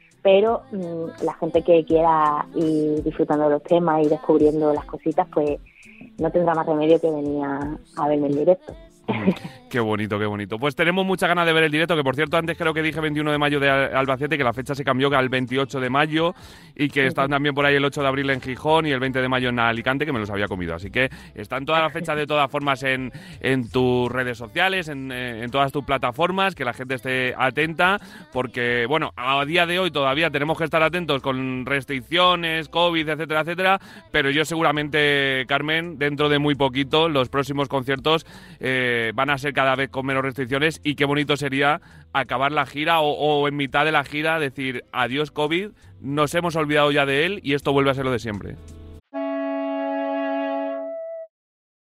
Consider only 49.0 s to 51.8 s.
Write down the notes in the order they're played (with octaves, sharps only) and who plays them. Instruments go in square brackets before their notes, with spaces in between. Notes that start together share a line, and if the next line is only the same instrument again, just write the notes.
[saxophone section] C#4 [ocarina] E5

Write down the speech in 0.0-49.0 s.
Pero mm, la gente que quiera ir disfrutando de los temas y descubriendo las cositas, pues no tendrá más remedio que venir a verme en directo. Qué bonito, qué bonito. Pues tenemos mucha ganas de ver el directo, que por cierto antes creo que dije 21 de mayo de Al- Albacete, que la fecha se cambió al 28 de mayo y que están también por ahí el 8 de abril en Gijón y el 20 de mayo en Alicante, que me los había comido. Así que están todas las fechas de todas formas en, en tus redes sociales, en, en todas tus plataformas, que la gente esté atenta, porque bueno, a día de hoy todavía tenemos que estar atentos con restricciones, COVID, etcétera, etcétera, pero yo seguramente, Carmen, dentro de muy poquito, los próximos conciertos eh, van a ser cada vez con menos restricciones y qué bonito sería acabar la gira o, o en mitad de la gira decir adiós COVID, nos hemos olvidado ya de él y esto vuelve a ser lo de siempre.